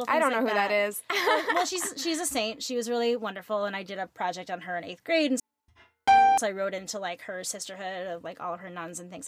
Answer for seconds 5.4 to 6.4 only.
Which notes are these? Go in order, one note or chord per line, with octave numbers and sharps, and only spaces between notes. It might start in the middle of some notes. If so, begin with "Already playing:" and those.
G5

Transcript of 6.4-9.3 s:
so I wrote into like her sisterhood of like all of her nuns and things